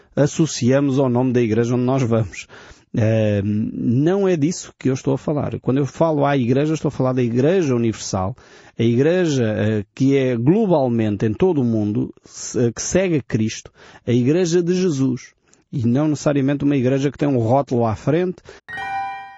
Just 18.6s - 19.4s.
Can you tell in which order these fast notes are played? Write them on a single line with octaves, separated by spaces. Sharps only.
A#6 F#6 G5 B5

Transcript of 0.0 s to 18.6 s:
associamos ao nome da Igreja onde nós vamos. Uh, não é disso que eu estou a falar. Quando eu falo à Igreja, estou a falar da Igreja Universal, a Igreja uh, que é globalmente em todo o mundo, uh, que segue a Cristo, a Igreja de Jesus. E não necessariamente uma igreja que tem um rótulo à frente